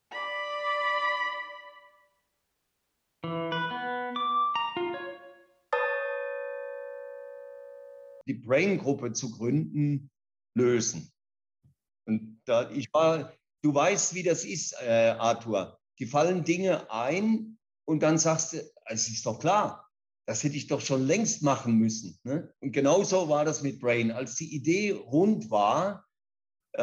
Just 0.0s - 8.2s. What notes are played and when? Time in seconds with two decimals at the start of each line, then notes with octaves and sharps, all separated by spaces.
0.11 D5 B5
3.24 E3
3.52 B4
3.71 B3
4.16 D6
4.55 A#5
4.77 F4
4.94 C#5
5.73 B4 C#5 A5 D#6 A6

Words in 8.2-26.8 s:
die Brain-Gruppe zu gründen, lösen. Und da ich war, du weißt, wie das ist, äh, Arthur. Die fallen Dinge ein und dann sagst du, es ist doch klar, das hätte ich doch schon längst machen müssen. Ne? Und genauso war das mit Brain. Als die Idee rund war, äh,